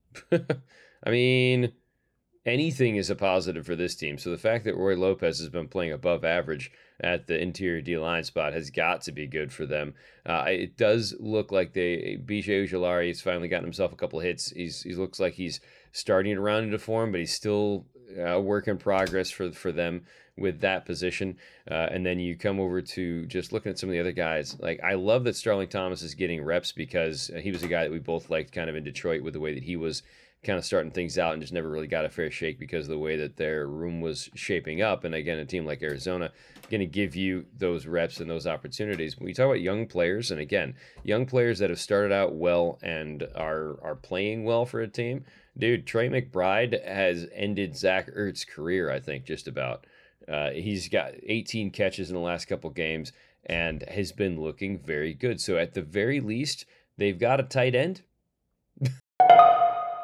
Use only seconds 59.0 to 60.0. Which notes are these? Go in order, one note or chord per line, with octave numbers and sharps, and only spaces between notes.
F#5
F5
D#6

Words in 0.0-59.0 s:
I mean, anything is a positive for this team. So the fact that Roy Lopez has been playing above average at the interior D line spot has got to be good for them. Uh, it does look like they BJ Ojulari has finally gotten himself a couple hits. He's he looks like he's starting to round into form, but he's still a work in progress for for them with that position. Uh, and then you come over to just looking at some of the other guys. Like I love that Starling Thomas is getting reps because he was a guy that we both liked kind of in Detroit with the way that he was kind of starting things out and just never really got a fair shake because of the way that their room was shaping up. And again, a team like Arizona going to give you those reps and those opportunities. When you talk about young players, and again, young players that have started out well and are are playing well for a team, dude, Trey McBride has ended Zach Ertz's career, I think, just about. Uh, he's got 18 catches in the last couple games and has been looking very good. So at the very least, they've got a tight end.